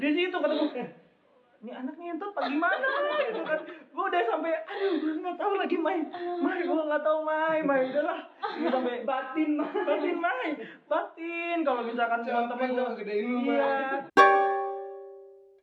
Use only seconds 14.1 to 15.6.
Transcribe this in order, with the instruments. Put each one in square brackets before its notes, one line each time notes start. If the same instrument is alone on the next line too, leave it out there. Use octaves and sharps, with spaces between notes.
[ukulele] G4 C#5 D5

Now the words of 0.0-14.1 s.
Di situ kata gue. Ini anak ngentot apa gimana gitu kan. Gue udah sampai aduh gue nggak tahu lagi main. Mai gue nggak tahu main, main udahlah. Gue sampai Batin batin main batin kalau misalkan teman-teman ngegedein lu, iya Mai.